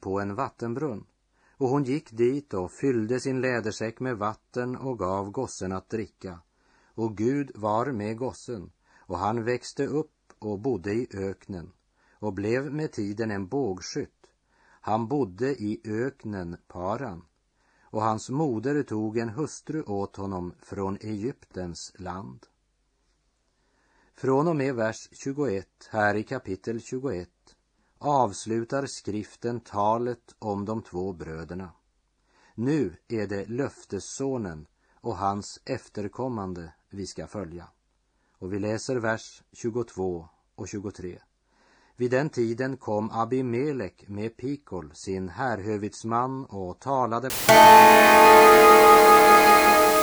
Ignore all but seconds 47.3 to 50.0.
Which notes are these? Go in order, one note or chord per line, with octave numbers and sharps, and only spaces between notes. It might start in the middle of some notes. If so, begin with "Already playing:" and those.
A3 D#4 F4 G#5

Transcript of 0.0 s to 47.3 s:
på en vattenbrunn. Och hon gick dit och fyllde sin lädersäck med vatten och gav gossen att dricka. Och Gud var med gossen, och han växte upp och bodde i öknen och blev med tiden en bågskytt. Han bodde i öknen Paran och hans moder tog en hustru åt honom från Egyptens land. Från och med vers 21 här i kapitel 21 avslutar skriften talet om de två bröderna. Nu är det löftessonen och hans efterkommande vi ska följa. Och vi läser vers 22 och 23. Vid den tiden kom Abimelek med Pikol, sin härhövitsman, och talade